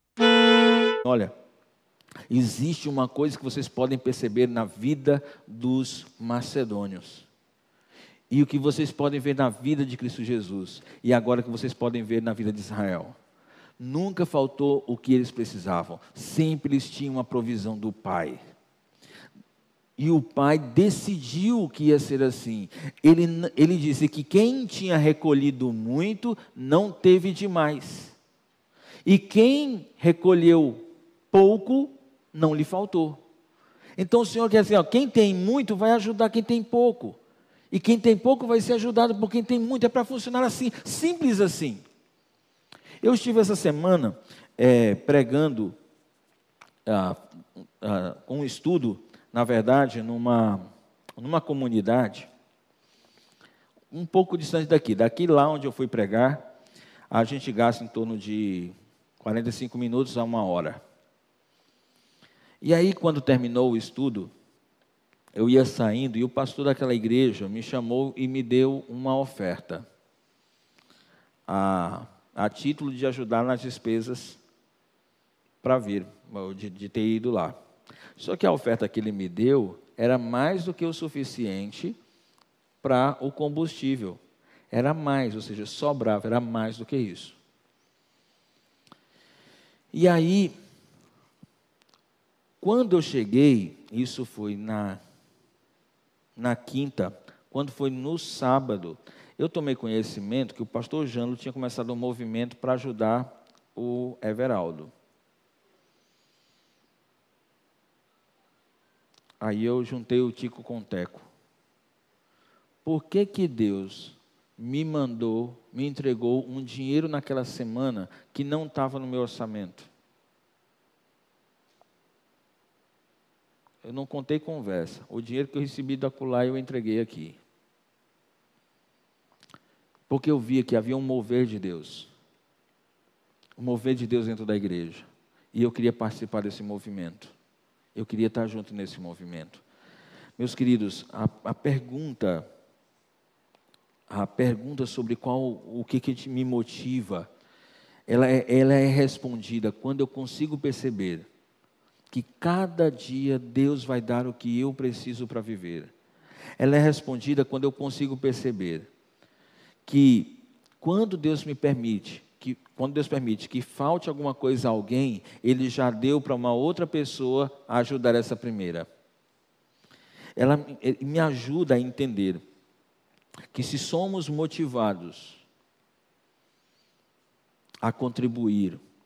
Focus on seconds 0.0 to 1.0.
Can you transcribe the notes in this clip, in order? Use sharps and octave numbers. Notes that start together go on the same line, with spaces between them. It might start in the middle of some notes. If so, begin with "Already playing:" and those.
A#3 A4 B4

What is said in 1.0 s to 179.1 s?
olha, existe uma coisa que vocês podem perceber na vida dos macedônios. E o que vocês podem ver na vida de Cristo Jesus. E agora que vocês podem ver na vida de Israel. Nunca faltou o que eles precisavam. Sempre eles tinham a provisão do Pai. E o pai decidiu que ia ser assim. Ele, ele disse que quem tinha recolhido muito não teve demais. E quem recolheu pouco não lhe faltou. Então o Senhor quer ó, quem tem muito vai ajudar quem tem pouco. E quem tem pouco vai ser ajudado por quem tem muito. É para funcionar assim, simples assim. Eu estive essa semana é, pregando ah, ah, um estudo, na verdade, numa, numa comunidade um pouco distante daqui. Daqui lá onde eu fui pregar, a gente gasta em torno de 45 minutos a uma hora. E aí, quando terminou o estudo, eu ia saindo e o pastor daquela igreja me chamou e me deu uma oferta. A, a título de ajudar nas despesas para vir, de, de ter ido lá. Só que a oferta que ele me deu era mais do que o suficiente para o combustível. Era mais, ou seja, sobrava, era mais do que isso. E aí, quando eu cheguei, isso foi na, na quinta, quando foi no sábado, eu tomei conhecimento que o pastor Jânio tinha começado um movimento para ajudar o Everaldo. Aí eu juntei o Tico com o Teco. Por que que Deus me mandou, me entregou um dinheiro naquela semana que não estava no meu orçamento? Eu não contei conversa. O dinheiro que eu recebi da Culai eu entreguei aqui. Porque eu via que havia um mover de Deus. Um mover de Deus dentro da igreja. E eu queria participar desse movimento. Eu queria estar junto nesse movimento. Meus queridos, a, a pergunta, a pergunta sobre qual, o que, que me motiva, ela é, ela é respondida quando eu consigo perceber que cada dia Deus vai dar o que eu preciso para viver. Ela é respondida quando eu consigo perceber que quando Deus me permite que quando Deus permite que falte alguma coisa a alguém, Ele já deu para uma outra pessoa ajudar essa primeira. Ela me ajuda a entender que se somos motivados a contribuir,